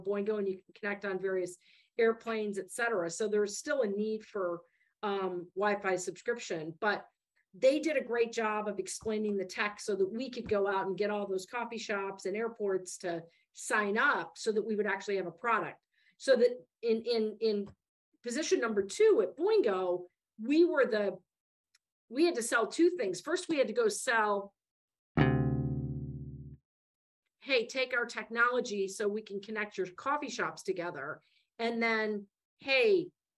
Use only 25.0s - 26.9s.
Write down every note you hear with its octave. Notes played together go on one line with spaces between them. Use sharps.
D2 C3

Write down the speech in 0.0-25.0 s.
Boingo and you can connect on various airplanes, et cetera. So there's still a need for um, Wi-Fi subscription, but they did a great job of explaining the tech so that we could go out and get all those coffee shops and airports to sign up so that we would actually have a product. So that in in in position number two at Boingo, we were the we had to sell two things. First, we had to go sell,